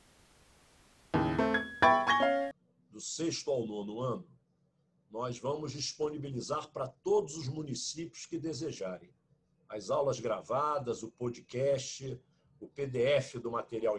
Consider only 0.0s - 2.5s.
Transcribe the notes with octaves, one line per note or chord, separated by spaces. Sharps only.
D#2 A2 C#3
A3 C4
G#6
E5 G5 B5 C#6 G#6 A6
G#5 C#6 G#6 A#6 G7
C#4 F5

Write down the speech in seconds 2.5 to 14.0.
do sexto ao nono ano, nós vamos disponibilizar para todos os municípios que desejarem. As aulas gravadas, o podcast, o PDF do material